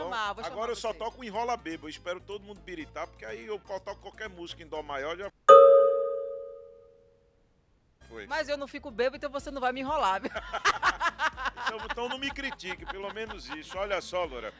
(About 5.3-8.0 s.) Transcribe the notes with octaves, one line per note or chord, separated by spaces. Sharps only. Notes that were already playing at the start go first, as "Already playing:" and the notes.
A4 A#4 C#5 D#6